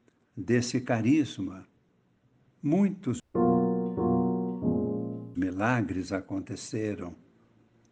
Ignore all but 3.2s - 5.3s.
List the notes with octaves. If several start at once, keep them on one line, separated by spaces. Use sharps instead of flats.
B2 F#3 A#3 F4
B2 F#3 A#3 F4
A#2 F3 G#3 C#4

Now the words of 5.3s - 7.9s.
milagres aconteceram